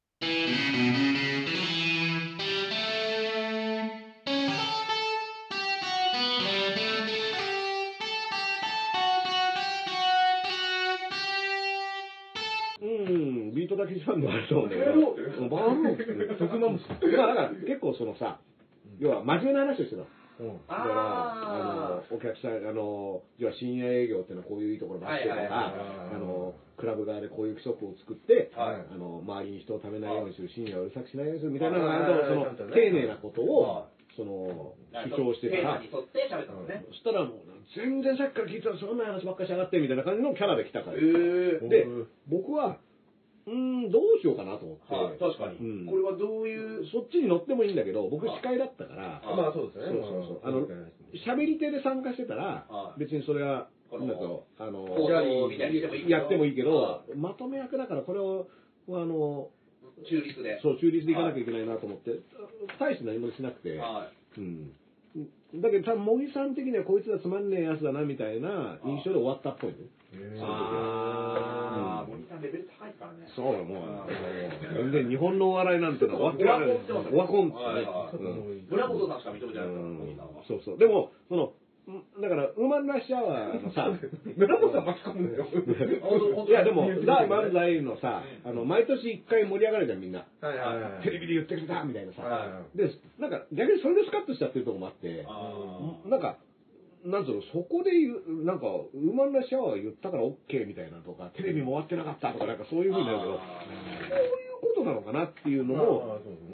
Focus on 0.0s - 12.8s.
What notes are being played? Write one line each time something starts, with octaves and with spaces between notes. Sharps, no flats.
E3
B2
C#3
B2
C#3
C#3
E3
F#3
E3
G3
A3
C#4
G4
A4
A4
G4
F#4
B3
F#3
G3
A3
A3
F#4
G4
A4
G4
A4
F#4
F#4
G4
F#4
G4
F#4
G4
A4